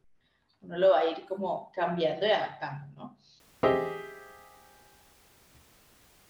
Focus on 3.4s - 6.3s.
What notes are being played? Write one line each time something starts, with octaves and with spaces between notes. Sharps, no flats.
G4 G#4 C5 D#5 E5